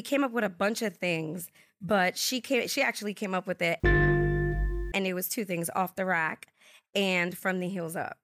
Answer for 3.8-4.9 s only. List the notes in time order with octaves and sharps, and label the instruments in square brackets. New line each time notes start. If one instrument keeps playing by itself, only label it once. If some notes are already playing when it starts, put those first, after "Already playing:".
[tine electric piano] G1 F4 A6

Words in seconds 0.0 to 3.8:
came up with a bunch of things, but she came she actually came up with it